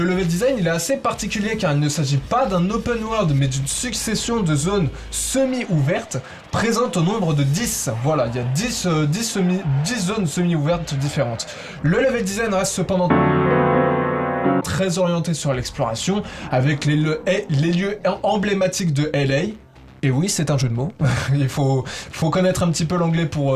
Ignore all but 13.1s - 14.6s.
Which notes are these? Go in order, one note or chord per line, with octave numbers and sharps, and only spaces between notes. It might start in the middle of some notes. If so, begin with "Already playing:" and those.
Already playing: F2 D3 F#3 A3
C4
B3
C4
C#3 F#3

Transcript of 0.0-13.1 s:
level design il est assez particulier car il ne s'agit pas d'un open world mais d'une succession de zones semi-ouvertes présentes au nombre de 10. Voilà, il y a 10, 10, euh, zones semi-ouvertes différentes. Le level design reste cependant